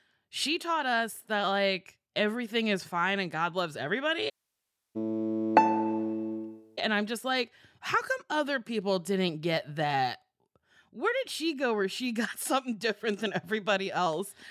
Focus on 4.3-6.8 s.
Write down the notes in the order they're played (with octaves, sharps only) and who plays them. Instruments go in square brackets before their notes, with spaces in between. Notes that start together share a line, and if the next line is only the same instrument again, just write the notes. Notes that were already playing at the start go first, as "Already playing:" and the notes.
[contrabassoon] A2
[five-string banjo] A5